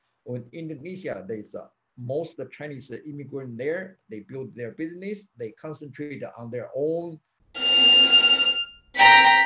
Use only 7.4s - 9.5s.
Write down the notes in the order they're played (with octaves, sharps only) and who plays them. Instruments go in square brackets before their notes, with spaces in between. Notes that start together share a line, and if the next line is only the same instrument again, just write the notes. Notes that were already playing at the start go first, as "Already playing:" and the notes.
[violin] F6
[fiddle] G5 A#5 [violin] B6